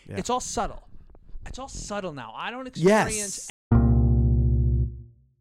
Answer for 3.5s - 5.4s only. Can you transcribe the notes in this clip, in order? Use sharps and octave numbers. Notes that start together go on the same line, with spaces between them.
C2 A#2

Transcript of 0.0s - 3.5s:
Yeah. It's all subtle. It's all subtle now. I don't experience Yes.